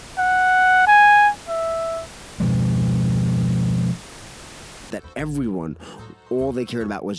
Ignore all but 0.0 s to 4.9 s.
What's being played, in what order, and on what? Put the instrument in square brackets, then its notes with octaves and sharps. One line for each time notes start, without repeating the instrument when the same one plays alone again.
[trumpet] F#5
G#5
E5
[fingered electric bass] B2 F3 G#3